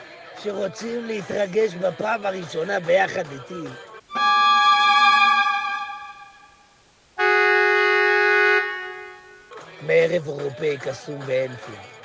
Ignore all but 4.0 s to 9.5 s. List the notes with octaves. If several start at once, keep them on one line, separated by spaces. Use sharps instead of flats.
G#5 D6
F#4 G#4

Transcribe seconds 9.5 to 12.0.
מערב אירופאי קסום באנפילד,